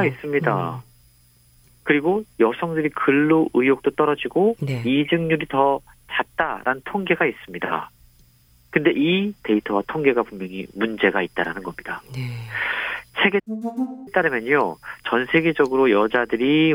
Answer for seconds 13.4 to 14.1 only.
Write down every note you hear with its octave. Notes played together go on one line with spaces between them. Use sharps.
A3
A#3
C4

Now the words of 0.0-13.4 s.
있습니다. 음. 그리고 여성들이 근로 의욕도 떨어지고 네. 이직률이 더 잦다라는 통계가 있습니다. 근데 이 데이터와 통계가 분명히 문제가 있다라는 겁니다. 네. 책에